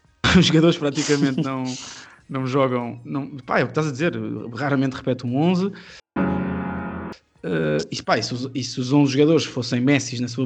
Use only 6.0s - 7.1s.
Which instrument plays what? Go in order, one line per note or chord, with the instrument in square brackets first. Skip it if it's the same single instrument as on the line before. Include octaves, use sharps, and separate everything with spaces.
[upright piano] F1 E2 C#3 F#3